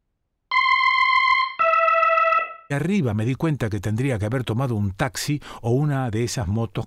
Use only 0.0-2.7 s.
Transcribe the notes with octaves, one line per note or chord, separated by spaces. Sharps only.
C6
E5